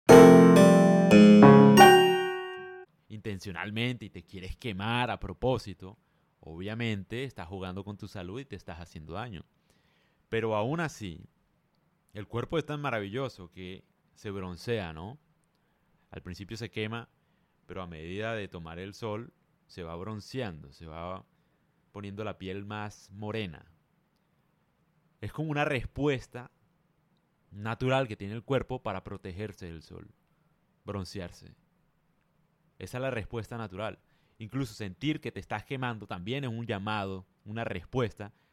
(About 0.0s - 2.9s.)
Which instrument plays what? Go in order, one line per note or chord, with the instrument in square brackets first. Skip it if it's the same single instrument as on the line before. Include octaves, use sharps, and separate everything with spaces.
[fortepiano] C3 [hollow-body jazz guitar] F3 A3 A4 [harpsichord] E4 A#4
[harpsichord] G3
G#2
[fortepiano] C#3
[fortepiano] F#4 G5 [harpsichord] A#5